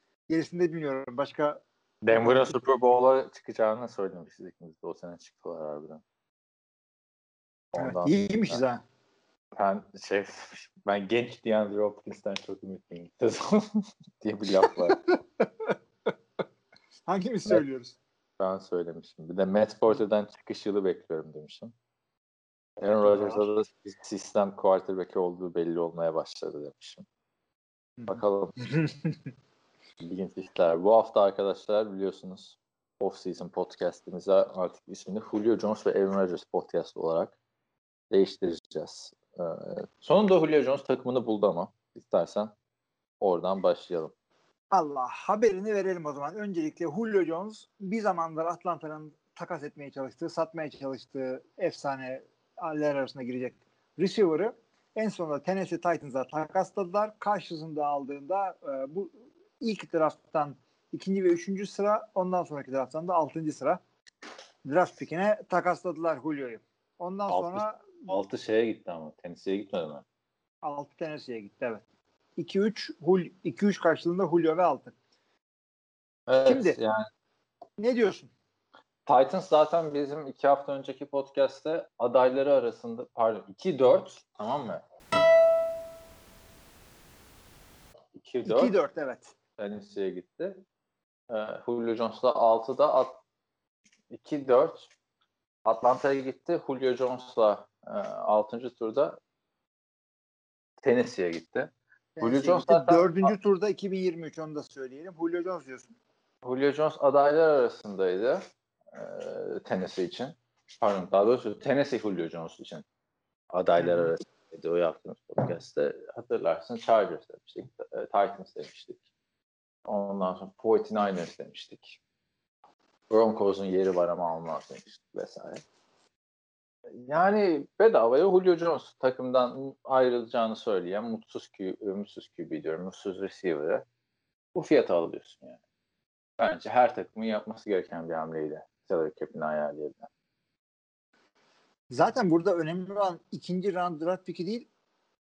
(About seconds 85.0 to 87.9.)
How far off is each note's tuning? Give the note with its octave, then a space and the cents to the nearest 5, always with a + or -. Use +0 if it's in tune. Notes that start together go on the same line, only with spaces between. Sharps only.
E5 +0 B5 +0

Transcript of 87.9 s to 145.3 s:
2-4 2-4 evet. Tennessee'ye gitti. Ee, Julio Jones'la 6'da at, 2-4 Atlanta'ya gitti. Julio Jones'la e, 6. turda Tennessee'ye gitti. Julio Jones zaten- Dördüncü turda 2023 onu da söyleyelim. Julio Jones diyorsun. Julio Jones adaylar arasındaydı e, Tennessee için. Pardon daha doğrusu Tennessee Julio Jones için adaylar arasındaydı o yaptığımız podcast'te. Hatırlarsın Chargers demiştik, e, Titans demiştik. Ondan sonra 49ers demiştik. Broncos'un yeri var ama almaz demiştik vesaire. Yani bedavaya Julio Jones takımdan ayrılacağını söyleyen mutsuz Q, mutsuz QB diyorum, mutsuz receiver'ı bu fiyata alıyorsun yani. Bence her takımın yapması gereken bir hamleydi. Salary cap'ini ayarlayabilen. Zaten burada önemli olan ikinci round draft pick'i değil